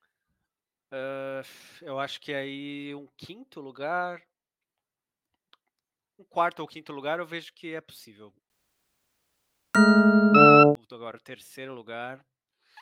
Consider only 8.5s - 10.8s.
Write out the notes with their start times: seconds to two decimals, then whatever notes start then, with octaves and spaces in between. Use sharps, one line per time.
9.75 G#3 A3 F6
10.34 D3 E6